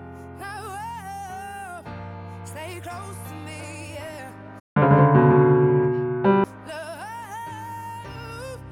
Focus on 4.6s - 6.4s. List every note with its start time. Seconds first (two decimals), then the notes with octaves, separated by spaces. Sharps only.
4.76 D3
4.82 C#3
4.91 D3
4.99 C#3
5.15 B2
5.31 B2
6.24 G3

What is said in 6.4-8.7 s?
Love.